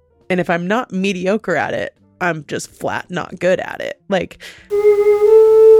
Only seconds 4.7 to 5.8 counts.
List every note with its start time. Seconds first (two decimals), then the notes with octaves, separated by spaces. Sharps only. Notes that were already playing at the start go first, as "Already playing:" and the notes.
Already playing: G#4
5.25 A4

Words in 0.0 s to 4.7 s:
And if I'm not mediocre at it, I'm just flat not good at it. Like